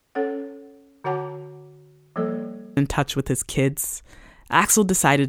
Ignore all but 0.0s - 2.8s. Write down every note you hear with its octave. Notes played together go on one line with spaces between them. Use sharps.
C#4 A4 C#5 F#5
D3 F#4 C#5 F#5 A5 D6
F3 G3 A#3 A4 D5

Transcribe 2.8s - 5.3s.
in touch with his kids, Axel decided